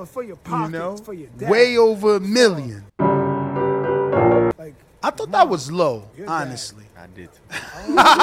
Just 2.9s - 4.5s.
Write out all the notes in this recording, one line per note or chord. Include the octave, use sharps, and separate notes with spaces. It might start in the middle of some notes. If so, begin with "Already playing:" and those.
G1 F#2 C#3 G3 G4
G4 B4
G4 B4
A#1 A#2 A#3 A#4 C#5
A#4 C#5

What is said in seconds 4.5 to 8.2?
Like, I thought that was low, Your dad. honestly. I did.